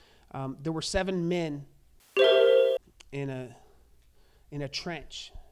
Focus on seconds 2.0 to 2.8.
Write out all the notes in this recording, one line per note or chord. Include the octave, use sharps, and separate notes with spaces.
G4 A#4 C5 E5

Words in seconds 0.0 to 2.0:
Um, there were seven men